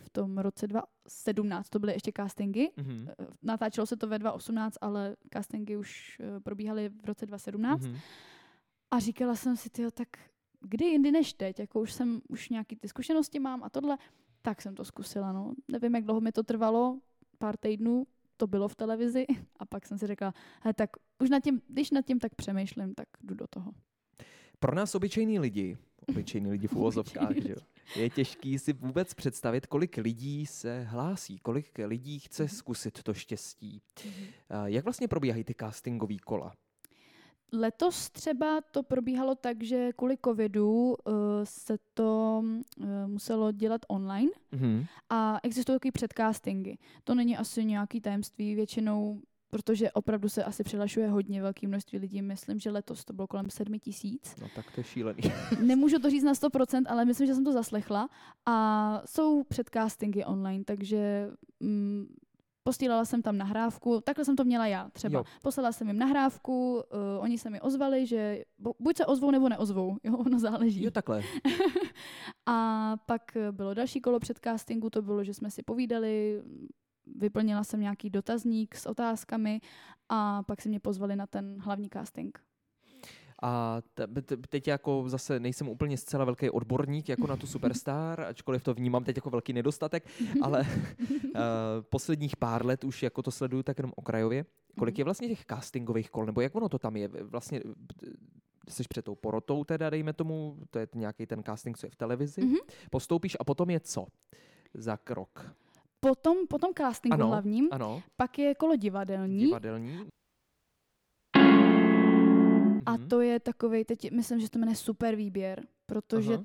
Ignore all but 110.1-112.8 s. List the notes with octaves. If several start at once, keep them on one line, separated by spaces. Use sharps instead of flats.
F#3 G#3 A3 C#4 F4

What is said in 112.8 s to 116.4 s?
a mhm. to je takový, teď myslím, že to jmenuje super výběr, protože Aha.